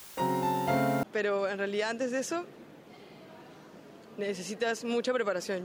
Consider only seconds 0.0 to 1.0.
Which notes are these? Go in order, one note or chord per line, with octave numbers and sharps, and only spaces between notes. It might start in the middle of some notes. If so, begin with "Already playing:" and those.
C#3 F#3 C4 A#5
A5
C#3 A3 C4 F5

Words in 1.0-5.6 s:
Pero en realidad antes de eso necesitas mucha preparación.